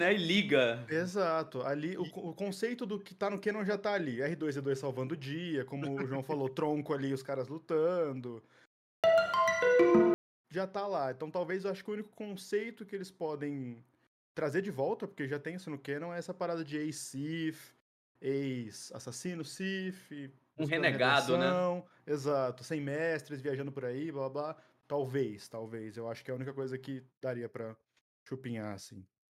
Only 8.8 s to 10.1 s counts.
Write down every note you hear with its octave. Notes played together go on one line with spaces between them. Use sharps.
E5
F6
C6
B6
B4
F4
A3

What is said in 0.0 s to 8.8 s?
né? E liga. Exato. Ali, o, o conceito do que tá no canon já tá ali. R2-D2 salvando o dia, como o João falou, tronco ali, os caras lutando.